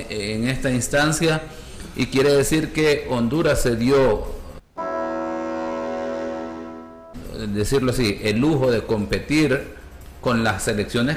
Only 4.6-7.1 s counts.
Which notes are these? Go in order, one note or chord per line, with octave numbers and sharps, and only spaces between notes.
E2 F#3 E4